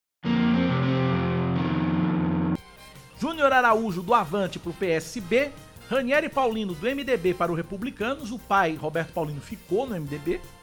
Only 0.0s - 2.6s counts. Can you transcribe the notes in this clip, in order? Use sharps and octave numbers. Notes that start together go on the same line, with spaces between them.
F2 A#3
C4
C3
C4
F2
D#3
F2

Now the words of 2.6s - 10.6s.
Júnior Araújo do Avante para o PSB. Ranieri Paulino do MDB para o Republicanos. O pai, Roberto Paulino, ficou no MDB.